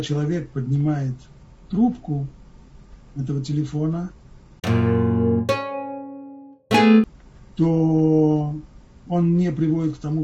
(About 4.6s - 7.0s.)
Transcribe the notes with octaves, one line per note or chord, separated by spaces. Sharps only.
F#2 A#2
C#4
A3 B3 G#4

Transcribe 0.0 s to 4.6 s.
человек поднимает трубку этого телефона,